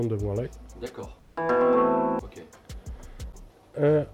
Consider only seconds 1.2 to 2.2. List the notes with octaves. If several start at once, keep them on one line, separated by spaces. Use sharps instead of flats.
E3
B2
C4
A3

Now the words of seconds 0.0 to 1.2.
de volaille. D'accord,